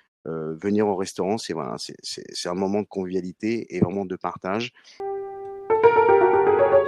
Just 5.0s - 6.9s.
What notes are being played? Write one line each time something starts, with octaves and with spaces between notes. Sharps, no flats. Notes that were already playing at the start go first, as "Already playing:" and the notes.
Already playing: G4
A4
A#4
A4
G4
F#4
G4
G#4
C#5
C#5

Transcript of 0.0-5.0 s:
Euh, venir au restaurant, c'est voilà, c'est un moment de convivialité et vraiment de partage.